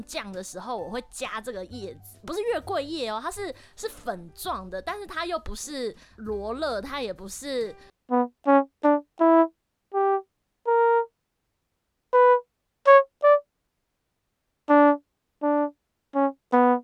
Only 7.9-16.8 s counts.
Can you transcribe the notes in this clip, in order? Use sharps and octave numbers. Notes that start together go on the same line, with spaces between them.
B3
C#4
D4
E4
G4
A#4
B4
C#5
D5
D4
D4
C#4
B3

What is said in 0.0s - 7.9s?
酱的时候，我会加这个叶子，不是月桂叶哦，它是是粉状的，但是它又不是罗勒，它也不是